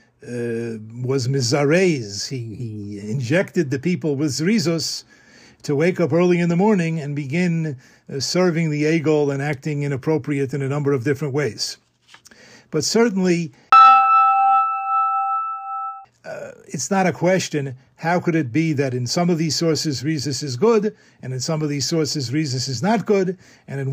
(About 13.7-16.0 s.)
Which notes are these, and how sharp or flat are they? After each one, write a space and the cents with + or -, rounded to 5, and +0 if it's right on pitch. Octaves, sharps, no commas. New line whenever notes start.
G5 +0 E6 +0